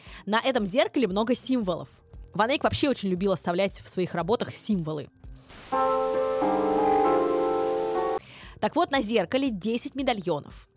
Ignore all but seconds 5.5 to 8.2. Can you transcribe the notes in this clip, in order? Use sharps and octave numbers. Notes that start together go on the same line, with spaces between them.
C4 A4
C5 D5
D3 G3 D#4 G#4
G4 G#4 G5 B5
F3 E4 A4 C6
F#4 G4 C#5 A5